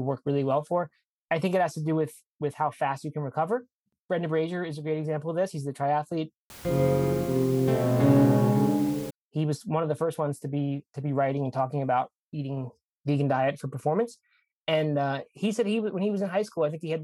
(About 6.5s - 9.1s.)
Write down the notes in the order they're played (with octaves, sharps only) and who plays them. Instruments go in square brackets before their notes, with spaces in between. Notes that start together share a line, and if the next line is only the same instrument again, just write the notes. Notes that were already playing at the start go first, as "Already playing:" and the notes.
[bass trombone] F#1 [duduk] C#3 [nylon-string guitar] F3 [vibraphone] C5
[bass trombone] C3
[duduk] B2 [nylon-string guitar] A3 C4
[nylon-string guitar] G#2 C#3 G#3 [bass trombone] C#4
[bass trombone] D3